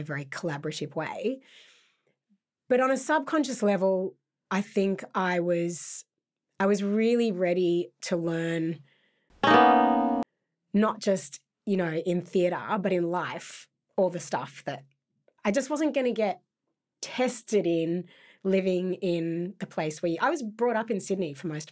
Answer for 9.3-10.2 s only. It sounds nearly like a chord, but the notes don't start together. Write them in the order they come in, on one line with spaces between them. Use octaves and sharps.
C#4 D#4 A#3 B3